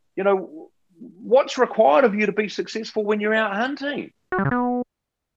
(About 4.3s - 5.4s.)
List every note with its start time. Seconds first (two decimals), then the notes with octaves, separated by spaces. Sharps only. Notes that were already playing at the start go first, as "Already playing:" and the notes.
4.32 F#4
4.39 G3
4.45 C#3
4.51 B3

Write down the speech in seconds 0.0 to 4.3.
You know what's required of you to be successful when you're out hunting.